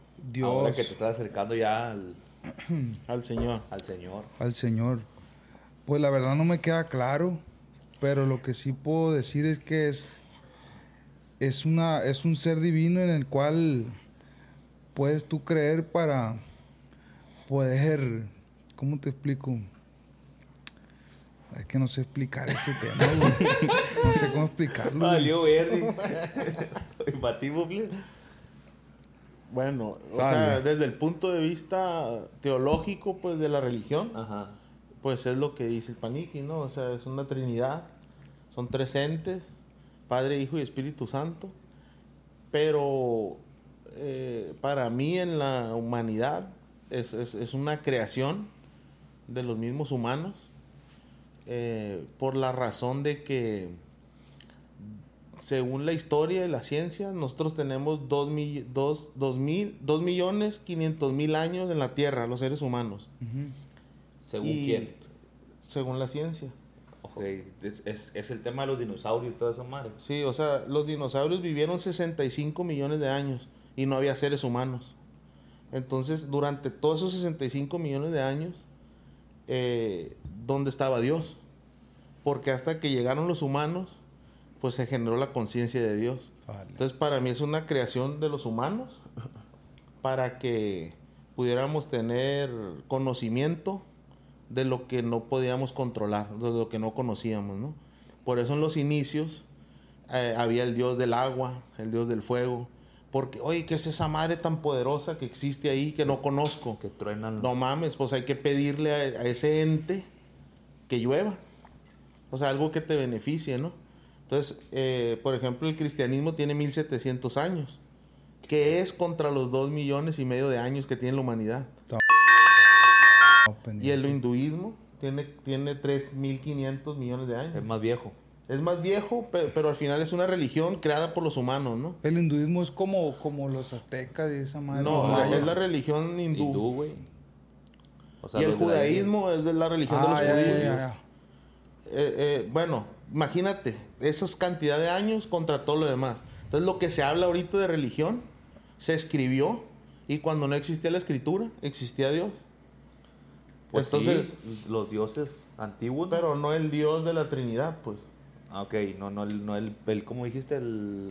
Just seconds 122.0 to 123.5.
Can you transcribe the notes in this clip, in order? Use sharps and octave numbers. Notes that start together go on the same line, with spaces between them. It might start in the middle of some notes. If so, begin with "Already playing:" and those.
Already playing: A6
C#6
G6 A#6
A6
C#6 G6
A6
G6
C#6
C#6 A#6
F6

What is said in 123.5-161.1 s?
Y el hinduismo tiene, tiene 3500 millones de Es años. más viejo. Es más viejo, pe- pero, al final es una religión creada por los humanos, ¿no? El hinduismo es como, como los aztecas y esa madre. No, es la religión hindú. Hindú, güey. O sea, y el judaísmo es de la religión de Ah, los ya, ya, judíos. ya, ya. Eh, eh, bueno, imagínate, esas cantidad de años contra todo lo demás. Entonces lo que se habla ahorita de religión se escribió y cuando no existía la escritura, existía Dios. Pues Entonces, sí, los dioses antiguos. pero no el Dios de la Trinidad, pues. Ah, ok, no, no, el, no el, el, ¿cómo dijiste? El...